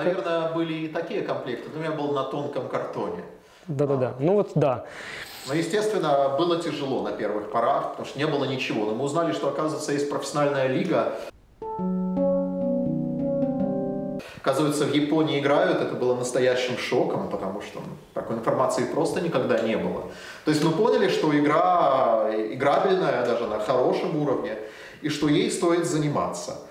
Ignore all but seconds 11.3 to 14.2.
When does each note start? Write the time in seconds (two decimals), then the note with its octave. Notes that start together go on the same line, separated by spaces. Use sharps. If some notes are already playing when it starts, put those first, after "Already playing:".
11.62 A4
11.79 F#3
12.17 C#4
12.61 B3
12.86 D#3
13.19 C#4
13.42 C4
13.60 G3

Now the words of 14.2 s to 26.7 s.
Оказывается, в Японии играют. Это было настоящим шоком, потому что такой информации просто никогда не было. То есть мы поняли, что игра играбельная даже на хорошем уровне, и что ей стоит заниматься.